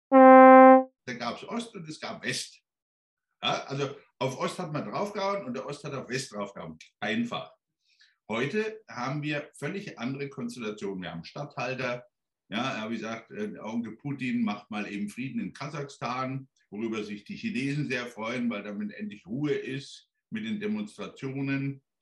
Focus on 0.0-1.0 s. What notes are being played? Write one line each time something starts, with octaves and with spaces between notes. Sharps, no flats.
C4